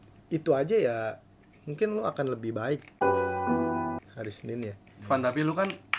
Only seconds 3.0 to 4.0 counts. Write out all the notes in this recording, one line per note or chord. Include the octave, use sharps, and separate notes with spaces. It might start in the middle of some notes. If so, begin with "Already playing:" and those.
F#2 G4 B4
E3 B3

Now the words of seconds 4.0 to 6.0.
hari Senin ya. Van tapi lu kan